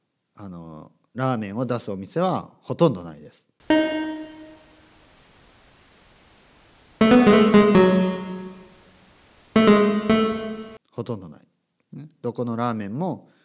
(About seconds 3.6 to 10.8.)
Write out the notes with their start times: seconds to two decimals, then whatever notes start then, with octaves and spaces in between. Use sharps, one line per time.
3.70 D#4
7.01 A3
7.11 B3
7.27 G#3
7.33 A3
7.54 G#3
7.75 F#3
9.56 A3
9.67 G#3
10.10 A3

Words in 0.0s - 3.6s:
あのラーメンを出すお店はほとんどないです。